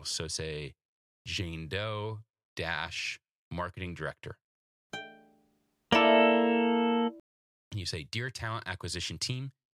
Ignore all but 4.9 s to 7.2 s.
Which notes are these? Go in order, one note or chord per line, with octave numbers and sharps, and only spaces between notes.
G5
A#3 E4 A4 D5